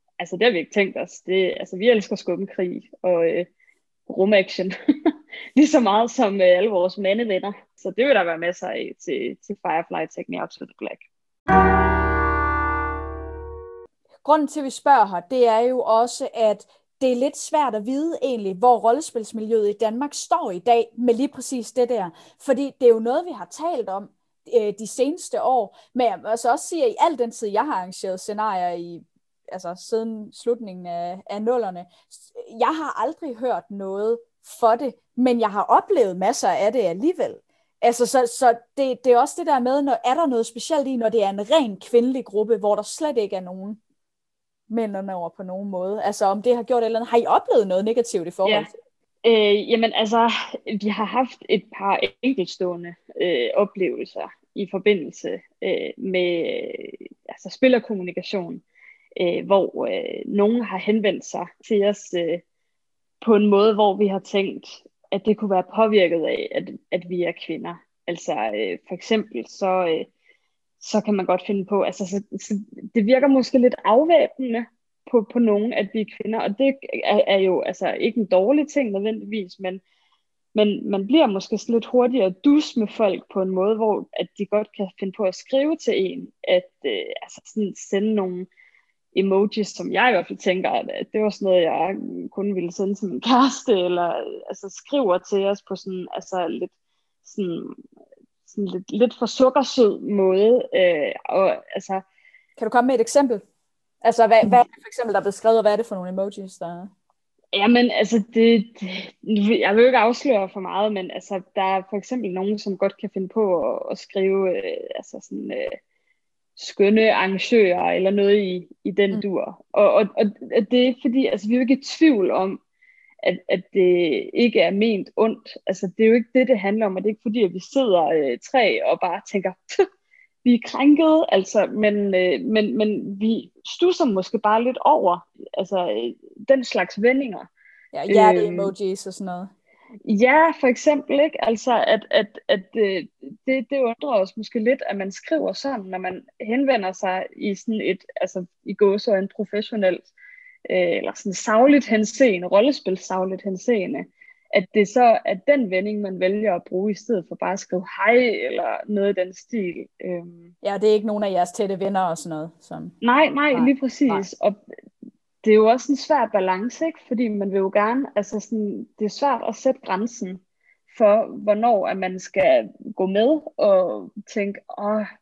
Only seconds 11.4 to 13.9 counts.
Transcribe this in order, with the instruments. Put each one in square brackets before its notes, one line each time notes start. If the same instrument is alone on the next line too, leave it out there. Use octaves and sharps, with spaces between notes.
[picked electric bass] D1 F#3 C#4 [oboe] D4 [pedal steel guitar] E4 G4 [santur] F#4 A#4